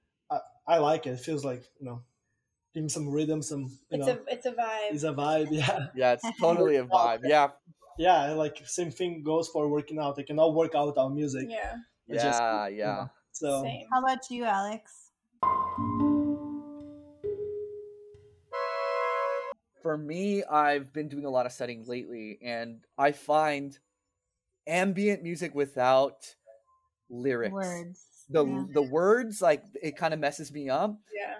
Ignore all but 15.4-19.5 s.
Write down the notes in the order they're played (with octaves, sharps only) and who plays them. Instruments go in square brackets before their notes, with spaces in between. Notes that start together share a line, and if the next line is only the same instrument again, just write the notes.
[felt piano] B5 C6
A#1
D4
G#4
[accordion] B4 C#5 [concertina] E5 C6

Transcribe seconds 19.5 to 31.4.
For me, I've been doing a lot of studying lately and I find ambient music without lyrics. Words. The Yeah. the words like it kind of messes me up, Yeah.